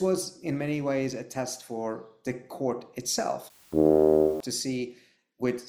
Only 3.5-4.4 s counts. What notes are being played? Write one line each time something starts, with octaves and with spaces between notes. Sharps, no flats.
D#2